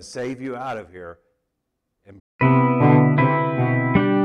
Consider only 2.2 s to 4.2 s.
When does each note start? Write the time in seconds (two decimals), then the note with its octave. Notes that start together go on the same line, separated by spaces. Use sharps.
2.41 C3 B3 E4 B4
2.80 B2 D3
3.18 C3 C4 E4 B4
3.57 B2
3.95 G3 D4 G4